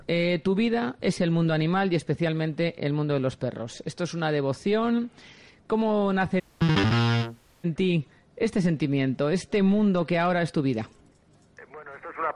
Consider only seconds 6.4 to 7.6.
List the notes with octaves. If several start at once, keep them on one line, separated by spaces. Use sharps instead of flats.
E3
D#3
G2
A2
A#2